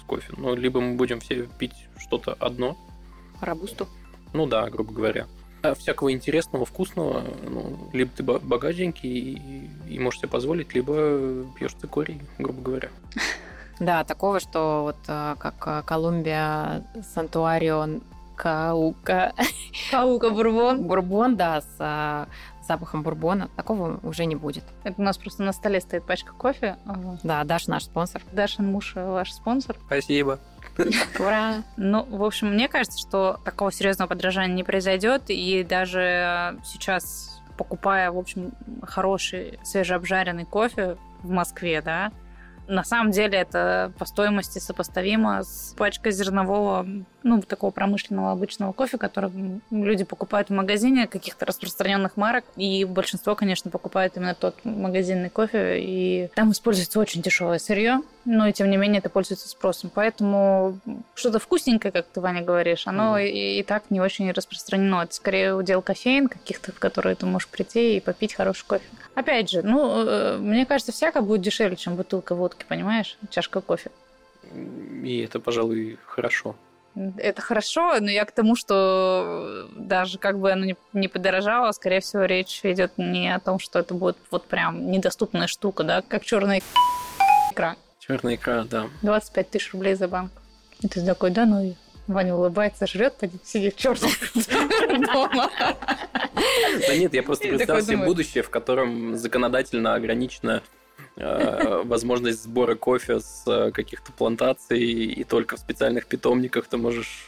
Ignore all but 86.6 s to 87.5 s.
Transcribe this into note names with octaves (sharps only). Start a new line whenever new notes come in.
B5
G5
G#5